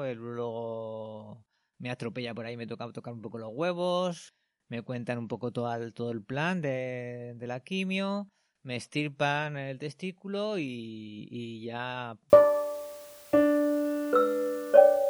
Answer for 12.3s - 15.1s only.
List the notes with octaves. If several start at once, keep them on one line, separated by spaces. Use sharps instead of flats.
D5
D4
B4 E6
C#5 D5 G5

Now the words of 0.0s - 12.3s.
el luego me atropella por ahí, me toca tocar un poco los huevos, me cuentan un poco todo el, todo el plan de, la quimio, me estirpan el testículo y, ya